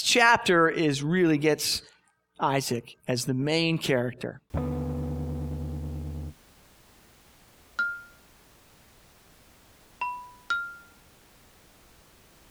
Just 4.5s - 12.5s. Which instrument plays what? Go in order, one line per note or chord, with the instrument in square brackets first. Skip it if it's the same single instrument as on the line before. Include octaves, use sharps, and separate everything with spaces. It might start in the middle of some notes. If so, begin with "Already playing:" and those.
[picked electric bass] D#2 D3 D#3 B3
[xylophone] F6
B5
F6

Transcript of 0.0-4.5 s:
chapter is really gets Isaac as the main character.